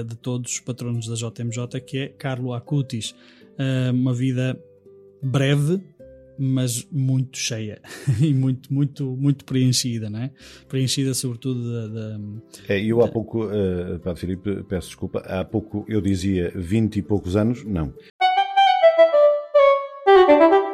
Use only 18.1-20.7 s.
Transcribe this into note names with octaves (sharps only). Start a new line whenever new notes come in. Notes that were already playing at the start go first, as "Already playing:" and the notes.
F#5
G5
G5
F#5
E5
E5
D5
D5
C#5
G4
F#4
D4
E4
G4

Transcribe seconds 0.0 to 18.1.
de todos os patronos da JMJ, que é Carlo Acutis. Uma vida breve, mas muito cheia e muito, muito, muito preenchida, não é? Preenchida sobretudo da, da- É, eu há pouco, uh, Padre Filipe, peço desculpa, há pouco eu dizia 20 e poucos anos, não,